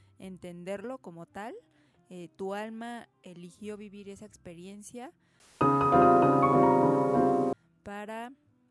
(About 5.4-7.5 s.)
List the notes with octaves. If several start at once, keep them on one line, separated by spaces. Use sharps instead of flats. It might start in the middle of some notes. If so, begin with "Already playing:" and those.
C#3 D#6
D#6
G3 C4 F4
D#6
C#3 D#6
C#6
G3 C4 F4
A#5
C#3
G3 C4 F4